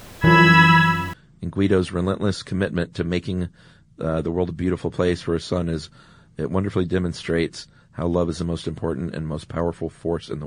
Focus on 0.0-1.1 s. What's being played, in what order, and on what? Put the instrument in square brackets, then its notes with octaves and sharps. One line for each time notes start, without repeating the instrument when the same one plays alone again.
[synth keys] F#2 F3 [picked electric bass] E3 [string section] B5 E6 G#6